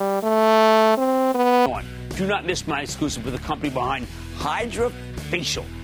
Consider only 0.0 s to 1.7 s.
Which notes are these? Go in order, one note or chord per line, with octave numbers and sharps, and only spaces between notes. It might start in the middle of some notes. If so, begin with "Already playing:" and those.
Already playing: G3
A3
C4
B3